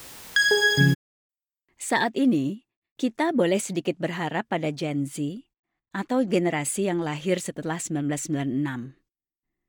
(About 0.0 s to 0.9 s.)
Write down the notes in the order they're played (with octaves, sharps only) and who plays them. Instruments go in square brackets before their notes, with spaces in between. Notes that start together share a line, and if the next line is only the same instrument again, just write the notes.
[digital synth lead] G#6
[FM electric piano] G#4
C#3 F3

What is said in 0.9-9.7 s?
Saat ini, kita boleh sedikit berharap pada Gen Z atau generasi yang lahir setelah 1996.